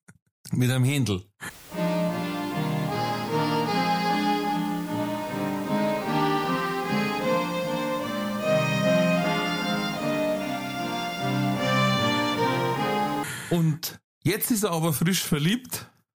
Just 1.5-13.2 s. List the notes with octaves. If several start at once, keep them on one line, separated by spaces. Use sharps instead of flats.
F3 G#3 D4 D#4
A#2 G3 D4 F4
C3 D#3 G3 A#3 D4
A#2 G#3 C4 G#4
D#3 A#3 D4 A#4
F3 G#3 C4 G#4
F3 G#3 D4
F3 G#3 D4
A#2 G#3 D4 D#4
D3 G3 C4
D3 G#3 C4 D#4
D#3 A#3 D4 G4
F3 C4
D3 G#3 C4 G#4
F3 A#3 D4 C5
D#3 A#3 D4
A#2 G#3 C4 D5
C3 D#3 G3 C4 D#5
F3 C4
F3 G#3 D4 F5
D#3 G#3 C4
D3 G3 A#3 D4 D#5
C3 G3 D4 F5
F3 A#3 D4
C3 G3 D4
C3 G3 C4 D5
A#2 G3 A#3 D4
C3 F3 C4 A#4
D3 G#3 C4 G#4